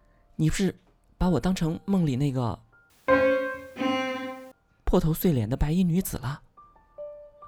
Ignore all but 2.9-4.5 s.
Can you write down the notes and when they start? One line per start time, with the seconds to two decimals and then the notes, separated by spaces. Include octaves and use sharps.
3.08 C#4 C5
3.76 C4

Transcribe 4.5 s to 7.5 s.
破头碎脸的白衣女子了？